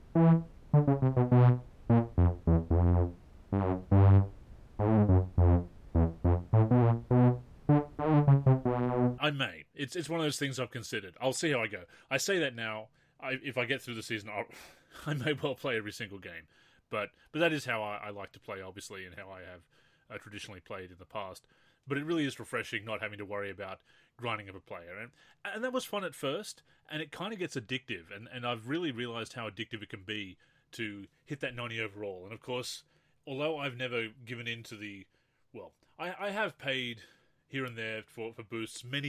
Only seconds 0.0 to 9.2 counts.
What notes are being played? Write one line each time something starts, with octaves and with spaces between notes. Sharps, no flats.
E3
D3
C#3
C3
B2
B2
A#2
F2
E2
E2
F2
G2
F#2
G2
G#2
A2
G#2
F#2
F2
E2
F2
A2
B2
A#2
B2
D3
D3
D#3
D3
C#3
C3
B2